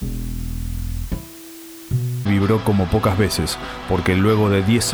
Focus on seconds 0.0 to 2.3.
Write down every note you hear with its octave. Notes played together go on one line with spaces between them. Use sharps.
E1
E4
B2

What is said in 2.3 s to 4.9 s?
vibró como pocas veces, porque luego de 10